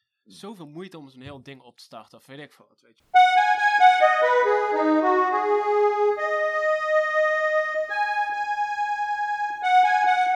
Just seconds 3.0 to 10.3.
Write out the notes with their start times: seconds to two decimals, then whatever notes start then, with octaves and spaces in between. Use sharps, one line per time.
3.15 F#5
3.37 G#5
3.58 G#5
3.80 F#5
4.02 D#5
4.23 B4
4.45 G#4
4.74 D#4
5.03 F#4
5.32 G#4
6.18 D#5
7.90 G#5
8.33 G#5
9.63 F#5
9.84 G#5
10.06 F#5